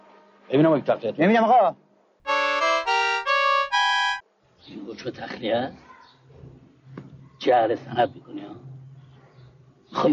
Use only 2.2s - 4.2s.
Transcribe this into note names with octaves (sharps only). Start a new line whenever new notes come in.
D4 A4 C#5
E4 C5 D5
G4 A#4
C#5 D5
G5 G#5 B5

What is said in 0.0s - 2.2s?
ببینم اگه تخلیه. ببینم آقا.